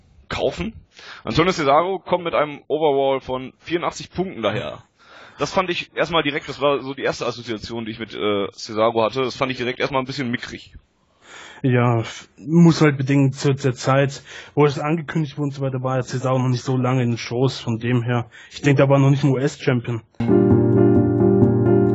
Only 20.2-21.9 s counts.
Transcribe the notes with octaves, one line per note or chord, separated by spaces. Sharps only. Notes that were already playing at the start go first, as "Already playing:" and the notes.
Already playing: A#2
G3 D4 F4
A#2
G3 D4 F4
A#2
G3 D4 F4
A#2
G3 D4 F4